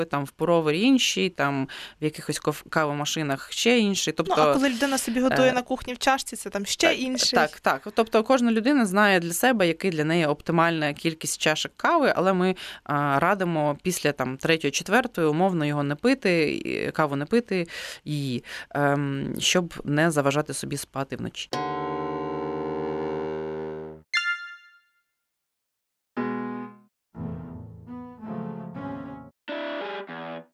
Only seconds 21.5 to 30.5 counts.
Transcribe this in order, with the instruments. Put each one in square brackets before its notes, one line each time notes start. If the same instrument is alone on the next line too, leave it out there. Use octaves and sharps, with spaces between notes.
[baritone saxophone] D#2 [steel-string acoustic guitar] D3
[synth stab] F6 A6 C7
[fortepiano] B2 G#3
[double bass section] F1 E2 A#2 D#3 A3
A2
B3
A#2 C#3 F3 F#3 G#3 A3
D#2 A2 C3 B3 C#4
[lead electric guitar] D4 E4
G3 G#4
E2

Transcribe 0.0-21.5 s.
там в пуровері інший, там в якихось кавомашинах ще інший. Тобто, ну а коли людина собі готує е, на кухні в чашці, це там ще так, інший. Так, так. Тобто кожна людина знає для себе, який для неї оптимальна кількість чашок кави, але ми радимо після там третьої, четвертої умовно його не пити, каву не пити її, ем, щоб не заважати собі спати вночі.